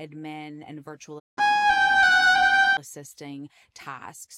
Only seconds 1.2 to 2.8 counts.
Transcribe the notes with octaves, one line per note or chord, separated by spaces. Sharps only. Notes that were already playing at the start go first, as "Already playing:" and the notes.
G#5
G5
F#5
G5